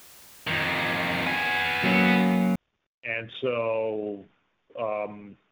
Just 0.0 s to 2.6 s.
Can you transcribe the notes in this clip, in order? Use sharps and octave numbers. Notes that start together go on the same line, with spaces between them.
F2 D#3
B3 G#5
F#3 A#3 C#4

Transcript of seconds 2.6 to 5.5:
And so um